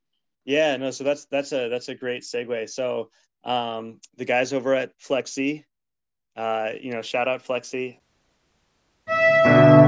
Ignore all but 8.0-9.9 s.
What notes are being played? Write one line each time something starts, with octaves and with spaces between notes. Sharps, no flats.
E5
B2 D3